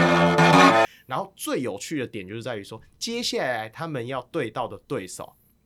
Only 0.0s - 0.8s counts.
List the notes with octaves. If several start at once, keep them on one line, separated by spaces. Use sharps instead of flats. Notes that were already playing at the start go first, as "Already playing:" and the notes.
Already playing: E2
E2
F2
A2